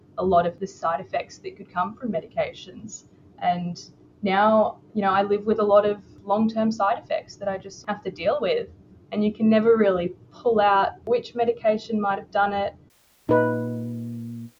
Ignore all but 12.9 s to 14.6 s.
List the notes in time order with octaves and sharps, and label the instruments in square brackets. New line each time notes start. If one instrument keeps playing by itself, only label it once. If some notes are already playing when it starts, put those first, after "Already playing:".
[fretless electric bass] A#2 [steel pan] D#4 B4